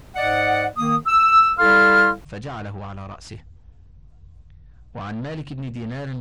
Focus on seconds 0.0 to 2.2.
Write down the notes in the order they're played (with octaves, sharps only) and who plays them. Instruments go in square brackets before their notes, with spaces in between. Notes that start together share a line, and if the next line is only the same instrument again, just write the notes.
[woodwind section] G#2 D5 D#5 F#5
D#3 A#3 D#6
E6
G3 E4 A4 F5 C6 F6